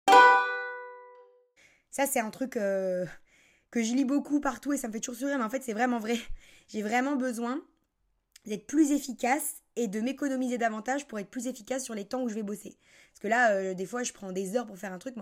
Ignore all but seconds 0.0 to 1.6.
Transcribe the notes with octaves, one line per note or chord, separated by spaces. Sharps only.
G4 B4